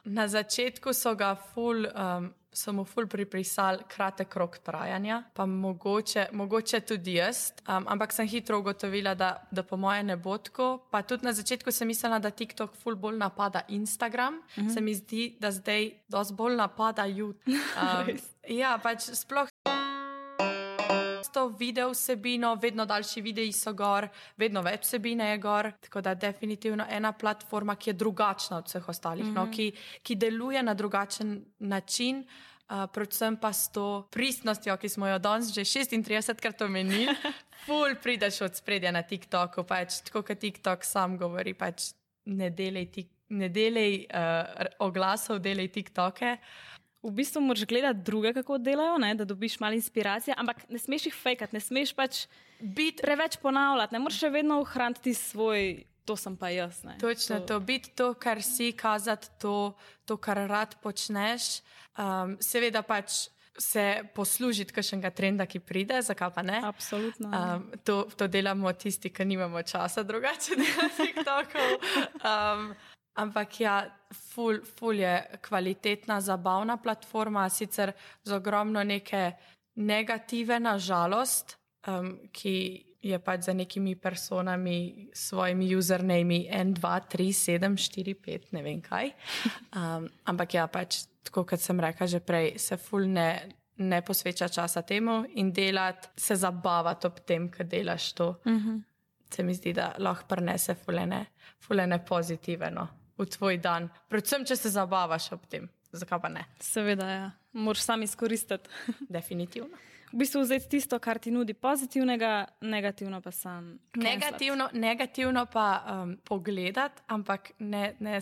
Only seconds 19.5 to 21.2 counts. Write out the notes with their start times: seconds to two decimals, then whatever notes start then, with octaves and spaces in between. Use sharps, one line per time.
19.66 C#4
20.39 G3
20.79 G#3
20.89 G3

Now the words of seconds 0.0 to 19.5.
Na začetku so ga ful. Um, So mu ful pripisali kratek rok trajanja, pa mogoče, mogoče tudi jaz, um, ampak sem hitro ugotovila, da, da po moje ne bo tako. Pa tudi na začetku sem mislila, da TikTok ful bolj napada Instagram, mm -hmm. se mi zdi, da zdaj dosti bolj napada YouTube. Um, ja, pač sploh